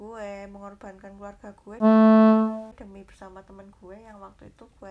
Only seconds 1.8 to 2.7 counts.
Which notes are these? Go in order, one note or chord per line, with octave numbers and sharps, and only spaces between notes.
A3